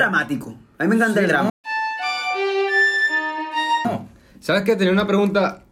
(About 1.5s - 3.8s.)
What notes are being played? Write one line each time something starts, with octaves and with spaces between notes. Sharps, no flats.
A5
F#5 D6
G4
A6
D#4
A#5 A#6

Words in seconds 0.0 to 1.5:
dramático. A mí me encanta Sí, el drama.